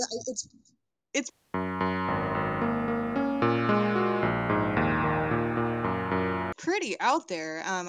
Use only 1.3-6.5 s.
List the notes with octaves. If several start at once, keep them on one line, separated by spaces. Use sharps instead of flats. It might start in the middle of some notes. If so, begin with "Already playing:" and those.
F#2
F#2
G#1
G#1
A#3
A#3
C#4
A#2
G#3
F#4
A#1
G#2
D#2
D#3
A#2
A#2
F#2
F#2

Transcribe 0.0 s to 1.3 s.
that, it's it's